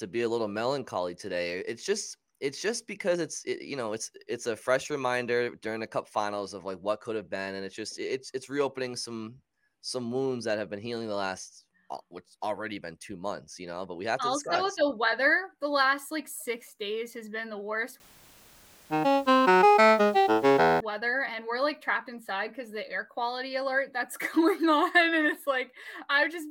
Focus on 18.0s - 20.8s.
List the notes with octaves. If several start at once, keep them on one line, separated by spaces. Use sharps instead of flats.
D#3
C#4
C4
F#3
G#4
A3
G#3
G4
A2
C#3
E2